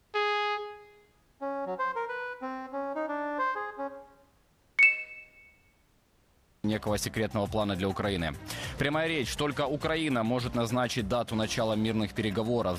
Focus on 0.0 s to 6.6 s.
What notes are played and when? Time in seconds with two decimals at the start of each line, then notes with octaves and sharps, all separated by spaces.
0.15 G#4
1.41 C#4
1.66 F#3
1.79 C5
1.96 A#4
2.09 B4
2.42 C4
2.72 C#4
2.95 D#4
3.09 D4
3.38 C5
3.55 G#4
3.78 C#4
4.79 C#7 E7